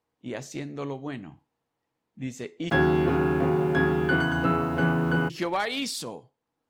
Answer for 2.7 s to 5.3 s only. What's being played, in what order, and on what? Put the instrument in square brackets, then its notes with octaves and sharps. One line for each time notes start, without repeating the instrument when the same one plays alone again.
[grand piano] D#2 C#3 F#3 G#6
D#2 C#3 F#3
D#2 C#3 F#3
D#2 C#3 F#3 G#6
E2 C#3 E3 F#6
F#6
F#6
E2 C#3 E3 E6
E2 C#3 E3 F#6
C#3 E3 F#6